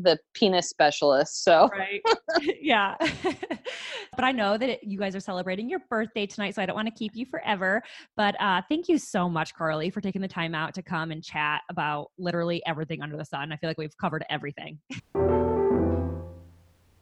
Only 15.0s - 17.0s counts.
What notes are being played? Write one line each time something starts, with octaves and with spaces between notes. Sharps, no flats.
E2 B2 G4
A4
A4
G4
F2 E3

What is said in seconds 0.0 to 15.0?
the penis specialist. So right? yeah. but I know that it, you guys are celebrating your birthday tonight, so I don't want to keep you forever. But uh, thank you so much, Carly, for taking the time out to come and chat about literally everything under the sun. I feel like we've covered everything.